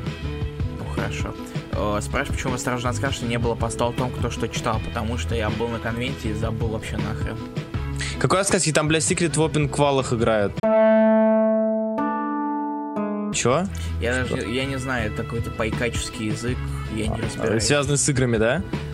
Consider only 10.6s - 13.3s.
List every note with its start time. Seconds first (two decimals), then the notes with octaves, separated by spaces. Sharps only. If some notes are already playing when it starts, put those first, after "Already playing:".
10.63 A3
11.98 D4
12.96 G#3